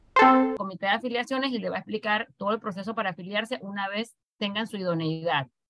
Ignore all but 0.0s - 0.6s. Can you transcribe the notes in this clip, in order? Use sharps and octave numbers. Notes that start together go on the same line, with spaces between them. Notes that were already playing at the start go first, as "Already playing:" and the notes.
C4 A4 C5